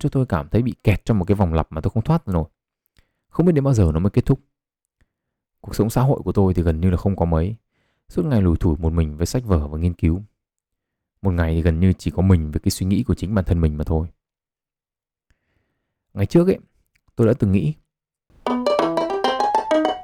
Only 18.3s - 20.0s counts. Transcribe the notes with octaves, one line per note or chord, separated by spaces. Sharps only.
B3
D5
E3
E4
G4
C4
G#5
A5
D#4
F#5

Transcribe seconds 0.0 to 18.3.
cho tôi cảm thấy bị kẹt trong một cái vòng lặp mà tôi không thoát nổi. Không biết đến bao giờ nó mới kết thúc. Cuộc sống xã hội của tôi thì gần như là không có mấy. Suốt ngày lủi thủi một mình với sách vở và nghiên cứu. Một ngày thì gần như chỉ có mình với cái suy nghĩ của chính bản thân mình mà thôi. Ngày trước ấy, tôi đã từng nghĩ